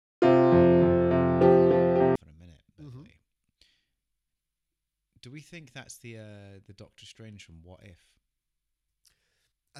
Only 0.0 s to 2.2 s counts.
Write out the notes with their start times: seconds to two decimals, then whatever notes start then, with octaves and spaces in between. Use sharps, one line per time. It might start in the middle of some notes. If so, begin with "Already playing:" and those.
0.22 C3 F4
0.52 F2
0.82 F2
1.11 C3
1.41 F3 G4
1.71 F3
1.96 G4
2.00 C3